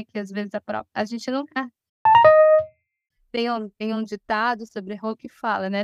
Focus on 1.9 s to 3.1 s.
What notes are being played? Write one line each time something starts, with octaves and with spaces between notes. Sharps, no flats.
A5
A#5
D#5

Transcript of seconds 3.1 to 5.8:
tem um, tem um ditado sobre rua que fala, né?